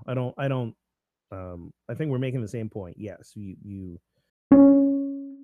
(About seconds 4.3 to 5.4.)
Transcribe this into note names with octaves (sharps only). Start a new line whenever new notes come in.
C#4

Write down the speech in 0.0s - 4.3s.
I don't I don't. Um, I think we're making the same point. Yes, you you